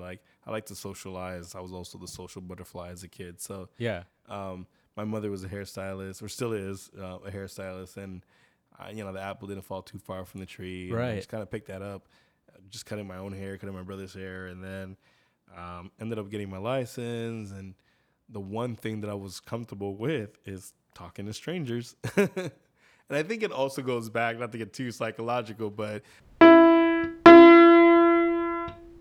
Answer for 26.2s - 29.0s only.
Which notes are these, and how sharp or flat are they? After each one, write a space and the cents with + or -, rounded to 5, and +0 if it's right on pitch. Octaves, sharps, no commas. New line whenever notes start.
E4 +10
E4 +45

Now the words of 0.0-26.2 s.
Like I like to socialize. I was also the social butterfly as a kid. So Yeah. um, my mother was a hairstylist, or still is uh, a hairstylist, and I, you know the apple didn't fall too far from the tree. and I Right. just kind of picked that up, uh, just cutting my own hair, cutting my brother's hair, and then um, ended up getting my license. And the one thing that I was comfortable with is talking to strangers. and I think it also goes back, not to get too psychological, but